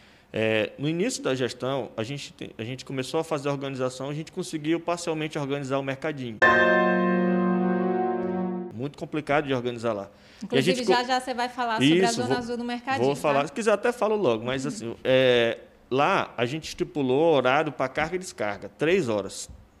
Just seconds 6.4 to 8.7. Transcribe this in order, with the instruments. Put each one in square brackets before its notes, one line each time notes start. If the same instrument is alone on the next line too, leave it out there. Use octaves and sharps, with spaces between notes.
[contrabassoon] A#2 [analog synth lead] F#3 [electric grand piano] C5 [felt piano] D#5 G6 A6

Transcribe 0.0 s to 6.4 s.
É, no início da gestão, a gente, tem, a gente começou a fazer a organização, a gente conseguiu parcialmente organizar o mercadinho.